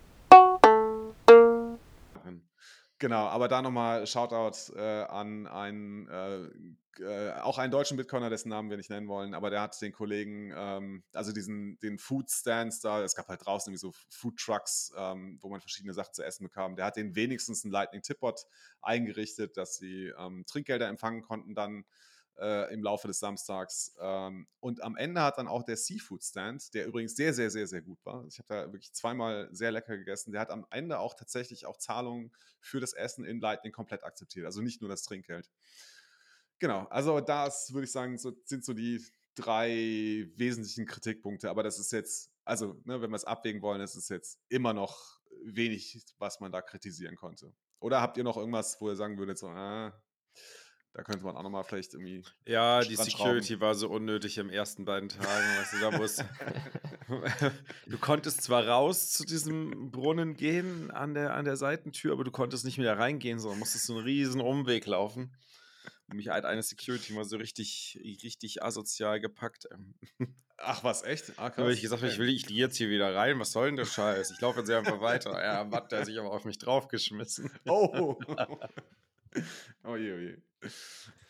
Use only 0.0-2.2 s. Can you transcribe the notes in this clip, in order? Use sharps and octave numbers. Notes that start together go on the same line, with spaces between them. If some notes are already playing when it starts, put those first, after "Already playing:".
F#4
A3
A#3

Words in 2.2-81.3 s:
noch hin. Genau, aber da nochmal Shoutout äh, an einen, äh, äh, auch einen deutschen Bitcoiner, dessen Namen wir nicht nennen wollen, aber der hat den Kollegen, ähm, also diesen, den Food Stands da, es gab halt draußen irgendwie so Food Trucks, ähm, wo man verschiedene Sachen zu essen bekam. Der hat den wenigstens einen Lightning Tipbot eingerichtet, dass sie ähm, Trinkgelder empfangen konnten dann äh, im Laufe des Samstags. Ähm, und am Ende hat dann auch der Seafood Stand, der übrigens sehr, sehr, sehr, sehr gut war. Ich habe da wirklich zweimal sehr lecker gegessen. Der hat am Ende auch tatsächlich auch Zahlungen für das Essen in Lightning komplett akzeptiert. Also nicht nur das Trinkgeld. Genau, also das würde ich sagen, so, sind so die drei wesentlichen Kritikpunkte. Aber das ist jetzt, also ne, wenn wir es abwägen wollen, ist es jetzt immer noch wenig, was man da kritisieren konnte. Oder habt ihr noch irgendwas, wo ihr sagen würdet, so, äh, da könnte man auch nochmal vielleicht irgendwie. Ja, die Security war so unnötig im ersten beiden Tagen. Weißt du, da muss, du konntest zwar raus zu diesem Brunnen gehen an der, an der Seitentür, aber du konntest nicht mehr reingehen, sondern musstest so einen riesen Umweg laufen. Und mich hat eine Security mal so richtig, richtig asozial gepackt. Ach was, echt? Ah, habe ich gesagt, ich will ich jetzt hier wieder rein. Was soll denn der Scheiß? Ich laufe jetzt einfach weiter. Ja, hat der sich aber auf mich draufgeschmissen. Oh. oh je, oh je.